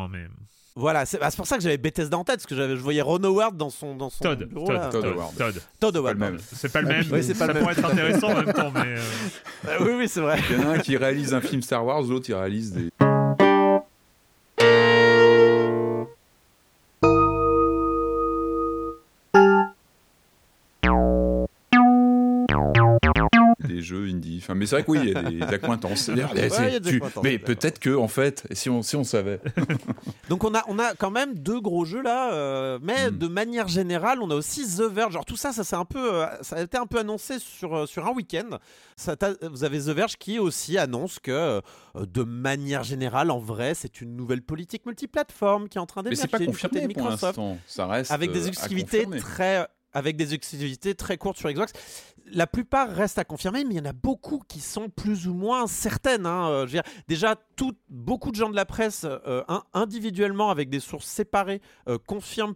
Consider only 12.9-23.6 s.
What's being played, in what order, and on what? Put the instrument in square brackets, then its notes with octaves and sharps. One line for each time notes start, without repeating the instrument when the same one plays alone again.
[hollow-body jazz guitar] C#3 G#3
G3 D4 G4
[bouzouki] A#2 A3 D4 [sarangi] A#4
[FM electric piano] G#1 E4 A#4 D#6
G3 G4 G#5 A5 F6
[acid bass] B1
B3
D1
A#2
D#2
A1
A#3